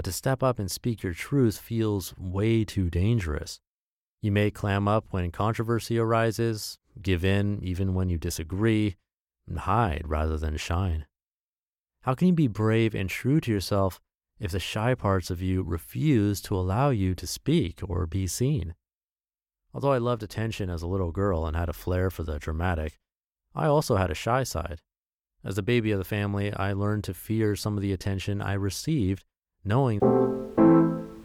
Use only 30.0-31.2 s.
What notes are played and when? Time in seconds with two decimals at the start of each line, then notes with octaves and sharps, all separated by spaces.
30.02 B2 A3 C4 G4
30.58 E3 A3 C4 E4